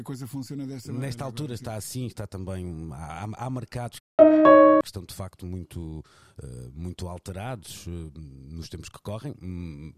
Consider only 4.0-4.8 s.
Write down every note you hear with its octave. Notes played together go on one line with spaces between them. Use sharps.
D#4
C#5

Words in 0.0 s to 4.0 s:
a coisa funciona desta maneira. Nesta altura está assim, está também. Há, há mercados